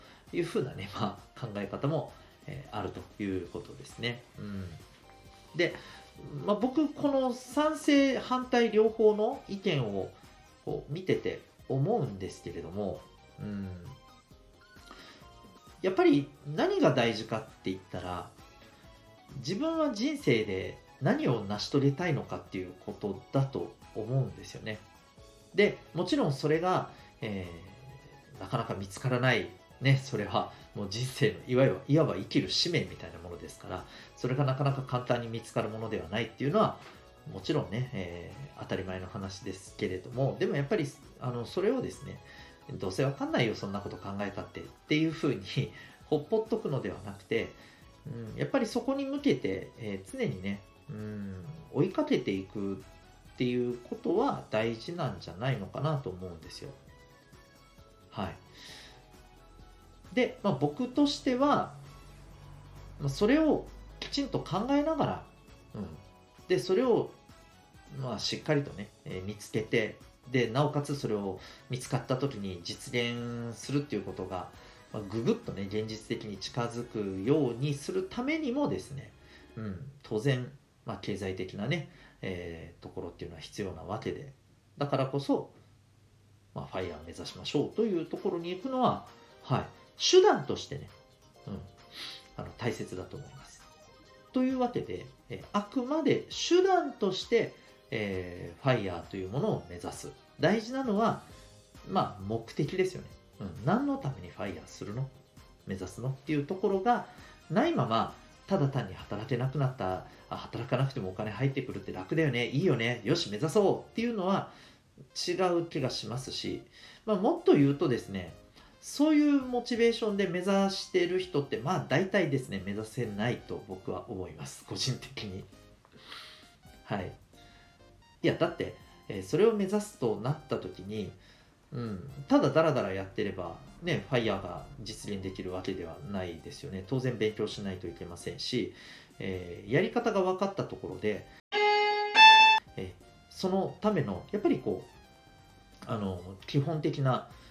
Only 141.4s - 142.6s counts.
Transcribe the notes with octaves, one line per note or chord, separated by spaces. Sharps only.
G#4
A5